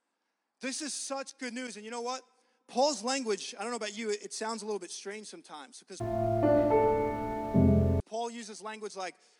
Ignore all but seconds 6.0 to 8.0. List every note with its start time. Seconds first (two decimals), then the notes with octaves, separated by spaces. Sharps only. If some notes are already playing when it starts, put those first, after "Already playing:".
Already playing: A2 F4
6.43 D4
6.70 A4
7.54 F2 C3 G#3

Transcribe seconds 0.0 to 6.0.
This is such good news. And you know what? Paul's language, I don't know about you, it, sounds a little bit strange sometimes because